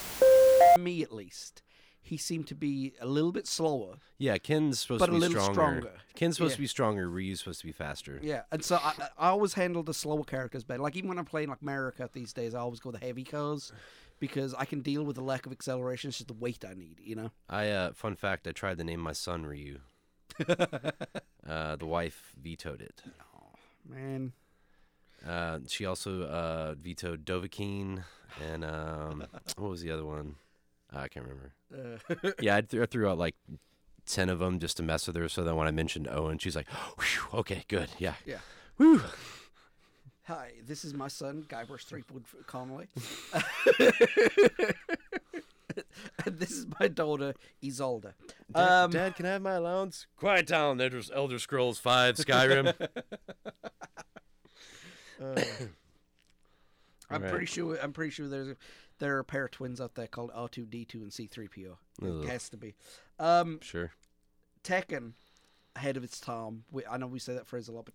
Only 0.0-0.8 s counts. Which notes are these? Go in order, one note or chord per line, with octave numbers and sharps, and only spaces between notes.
C5
F5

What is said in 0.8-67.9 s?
me at least, he seemed to be a little bit slower. Yeah, Ken's supposed But to a little stronger. stronger. Ken's supposed Yeah. to be stronger. Ryu's supposed to be faster. Yeah, and so I, I always handle the slower characters better. Like even when I'm playing like Mario Kart these days, I always go the heavy cars because I can deal with the lack of acceleration. It's just the weight I need, you know. I uh, fun fact: I tried to name my son Ryu. uh, the wife vetoed it. Oh man, Uh, she also uh, vetoed Dovahkiin and um, what was the other one? Ah, I can't remember. Uh, yeah, I, th- I threw out like ten of them just to mess with her. So then when I mentioned Owen, she's like, Whew, "Okay, good, yeah, yeah. woo." Hi, this is my son, Guybrush Threepwood Connolly. and this is my daughter, Isolde. Dad, Um, Dad, can I have my allowance? Quiet down, Elder, Elder Scrolls Five, Skyrim. Uh, I'm Right. pretty sure. I'm pretty sure there's a, there are a pair of twins out there called R2D2 and C3PO. Ugh. It has to be. Um, sure. Tekken, ahead of its time. We, I know we say that phrase a lot, but